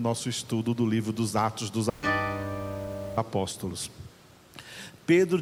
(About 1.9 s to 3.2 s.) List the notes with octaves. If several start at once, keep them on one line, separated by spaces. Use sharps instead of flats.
G2 G3 D#4 D5 D#5